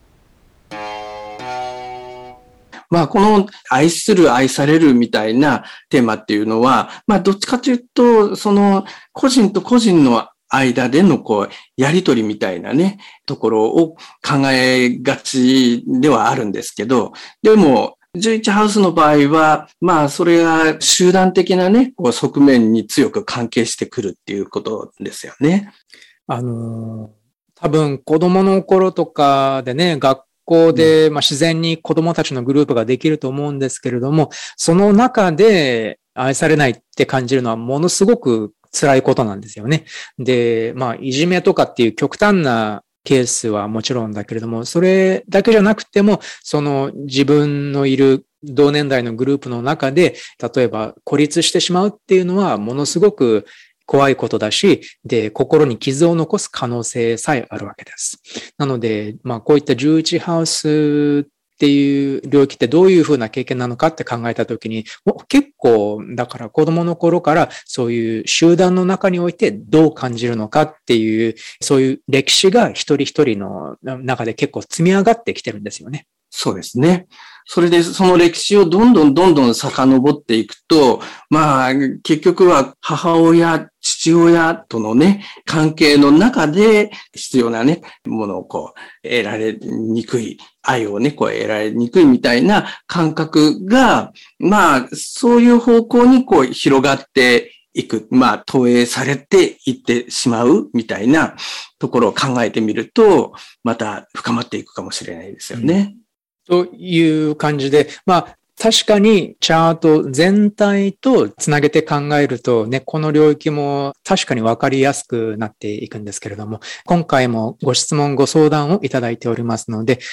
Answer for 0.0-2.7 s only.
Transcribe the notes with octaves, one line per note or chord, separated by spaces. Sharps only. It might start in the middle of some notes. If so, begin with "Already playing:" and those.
G#2
B2